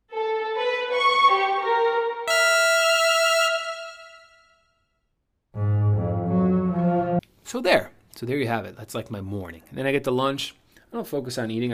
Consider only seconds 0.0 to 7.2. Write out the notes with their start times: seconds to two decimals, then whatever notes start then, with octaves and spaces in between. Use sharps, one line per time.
0.14 A4
0.56 B4
0.94 C#6
1.32 G4
1.62 A#4
2.27 E5 F6
5.55 G#2
5.98 F2
6.28 F#3
6.72 F3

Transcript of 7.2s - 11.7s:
so there, so there you have it. That's like my morning. And then I get to lunch. I don't focus on eating.